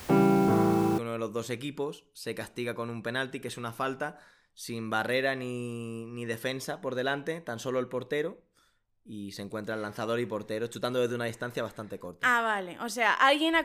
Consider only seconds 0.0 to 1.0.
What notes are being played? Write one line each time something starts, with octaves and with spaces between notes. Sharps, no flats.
C#3 E3 G3
A2 E3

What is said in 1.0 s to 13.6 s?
uno de los dos equipos, se castiga con un penalti, que es una falta sin barrera ni, ni defensa por delante, tan solo el portero, y se encuentra el lanzador y portero chutando desde una distancia bastante corta. Ah, vale. O sea, alguien ha